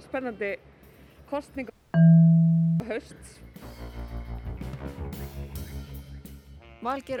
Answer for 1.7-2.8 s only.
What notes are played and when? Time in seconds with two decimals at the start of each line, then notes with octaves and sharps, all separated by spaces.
1.94 E3